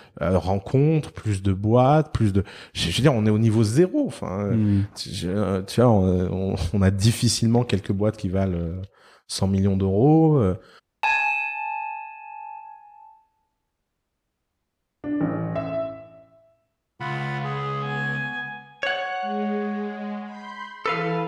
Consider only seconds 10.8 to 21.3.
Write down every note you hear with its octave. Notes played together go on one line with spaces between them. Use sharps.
G#5 A5
D4
A1
E5
C#2 F4 F#5 B5
G#4
B3 G#5
C#5 F#5 F#6
G#3
B5 C6 G6
E3 A4 B4 F5 A5